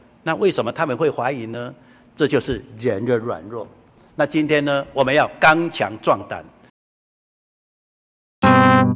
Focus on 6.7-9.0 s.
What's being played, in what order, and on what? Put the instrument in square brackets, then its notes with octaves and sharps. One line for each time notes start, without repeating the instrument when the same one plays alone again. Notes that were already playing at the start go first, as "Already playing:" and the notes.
[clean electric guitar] G2 B2 [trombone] C4